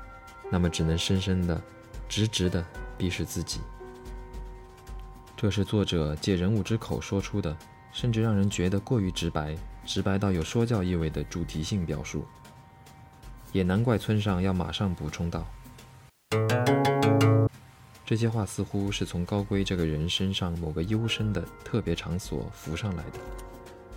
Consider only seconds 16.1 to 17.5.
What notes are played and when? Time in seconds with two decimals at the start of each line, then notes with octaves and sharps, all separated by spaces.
16.32 A2
16.49 B2
16.66 C#3
16.85 C#3
17.02 A2
17.21 A2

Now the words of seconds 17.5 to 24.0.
：“这些话似乎是从高圭这个人身上某个幽深的特别场所浮上来的。”